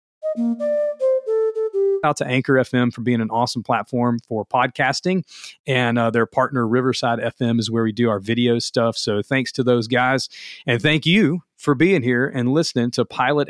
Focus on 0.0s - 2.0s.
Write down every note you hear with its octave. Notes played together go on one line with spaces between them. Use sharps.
D#5
A#3
D5
C5
A4
A4
G4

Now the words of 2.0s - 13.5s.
out to Anchor FM for being an awesome platform for podcasting. And uh, their partner, Riverside FM, is where we do our video stuff. So thanks to those guys. And thank you for being here and listening to pilot